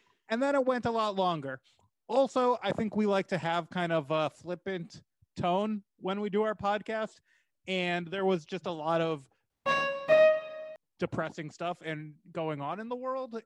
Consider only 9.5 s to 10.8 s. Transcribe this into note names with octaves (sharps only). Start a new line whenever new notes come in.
C#5
D#5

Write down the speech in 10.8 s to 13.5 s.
depressing stuff and going on in the world.